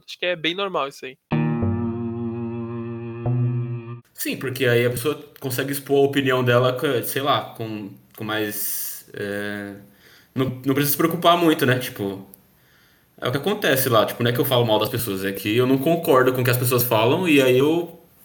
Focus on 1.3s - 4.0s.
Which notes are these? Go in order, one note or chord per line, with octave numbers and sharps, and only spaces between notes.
A#2 D#3
G2
B2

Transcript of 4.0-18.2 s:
Sim, porque aí a pessoa consegue expor a opinião dela, sei lá, com, com mais. É... Não, não precisa se preocupar muito, né? Tipo, é o que acontece lá. Tipo, não é que eu falo mal das pessoas, é que eu não concordo com o que as pessoas falam e aí eu